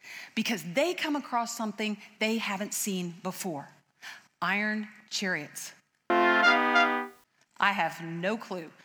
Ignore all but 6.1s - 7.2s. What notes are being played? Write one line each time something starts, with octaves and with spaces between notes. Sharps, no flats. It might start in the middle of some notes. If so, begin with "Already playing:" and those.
Already playing: A3 C4 F4
B3 D#4 G4 F5
F5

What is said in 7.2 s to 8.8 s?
I have no clue.